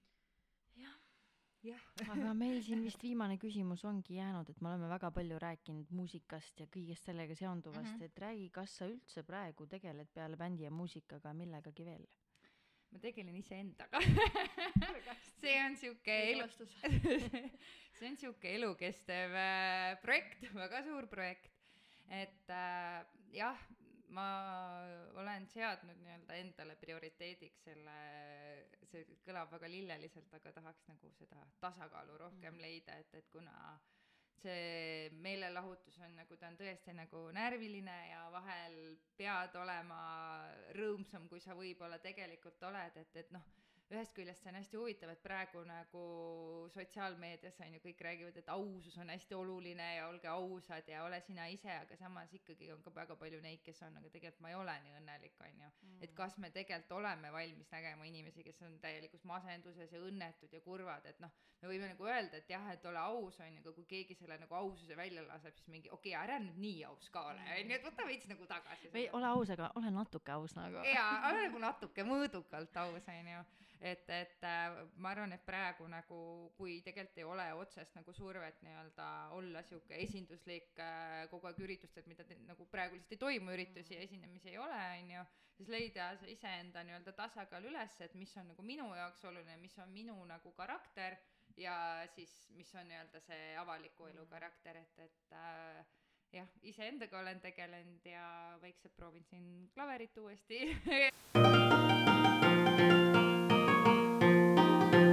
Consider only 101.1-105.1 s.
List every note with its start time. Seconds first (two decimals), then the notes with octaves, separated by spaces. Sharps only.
101.35 A#2 D#5
101.44 G5
101.53 F5
101.71 D#4 F5
101.89 G5
102.07 D#4 F5
102.24 G5
102.42 F3 F5
102.66 G5
102.78 F3
102.90 F5
103.14 A#3 F5
103.50 A#3 D#5
103.68 C#5
103.85 A#3
104.21 F3
104.57 D#4 G4
104.81 G4
104.93 F3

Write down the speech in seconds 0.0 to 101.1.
Jah jah. aga meil siin vist viimane küsimus ongi jäänud, et me oleme väga palju rääkinud muusikast ja kõigest sellega seonduvast mm, -hmm. et räägi, kas sa üldse praegu tegeled peale bändi ja muusikaga millegagi veel? ma tegelen iseendaga see on sihuke elu, see on sihuke elukestev äh, projekt, väga suur projekt. et äh, jah, ma olen seadnud nii-öelda endale prioriteediks selle, see kõlab väga lilleliselt, aga tahaks nagu seda tasakaalu rohkem mm. leida, et, et kuna see meelelahutus on nagu, ta on tõesti nagu närviline ja vahel pead olema rõõmsam, kui sa võib-olla tegelikult oled, et, et noh ühest küljest see on hästi huvitav, et praegu nagu sotsiaalmeedias on ju kõik räägivad, et ausus on hästi oluline ja olge ausad ja ole sina ise, aga samas ikkagi on ka väga palju neid, kes on, aga tegelikult ma ei ole nii õnnelik, on ju mm.. et kas me tegelikult oleme valmis nägema inimesi, kes on täielikus masenduses ja õnnetud ja kurvad, et noh, me võime nagu öelda, et jah, et ole aus, on ju, aga kui keegi selle nagu aususe välja laseb, siis mingi okei okay,, ära nüüd nii aus ka ole, on ju, et võta veits nagu tagasi. või ole aus, aga ole natuke aus nagu. jaa, ole nagu natuke mõõdukalt aus, on ju et, et äh, ma arvan, et praegu nagu, kui tegelikult ei ole otsest nagu survet nii-öelda olla sihuke esinduslik äh, kogu aeg üritustel, mida te, nagu praegu lihtsalt ei toimu üritusi ja esinemisi ei ole, on ju, siis leida see iseenda nii-öelda tasakaal üles, et mis on nagu minu jaoks oluline, mis on minu nagu karakter ja siis, mis on nii-öelda see avaliku elu karakter, et, et äh, jah, iseendaga olen tegelenud ja vaikselt proovin siin klaverit uuesti